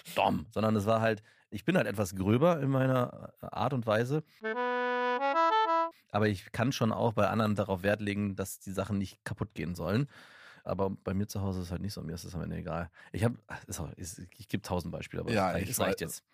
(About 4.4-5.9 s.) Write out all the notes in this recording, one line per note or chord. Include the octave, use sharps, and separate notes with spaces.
A3
B3
C#4
E4
A4
E4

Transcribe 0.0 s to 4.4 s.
Dom, sondern es war halt, ich bin halt etwas gröber in meiner Art und Weise,